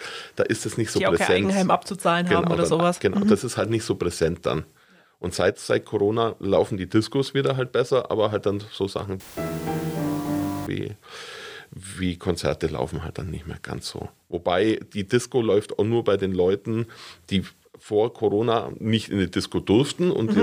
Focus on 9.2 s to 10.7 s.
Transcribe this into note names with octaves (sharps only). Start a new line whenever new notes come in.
E2 D#3 A#3 E5
E2 D#3 A#3 G5
G1 G2 G3
G1 G2 G3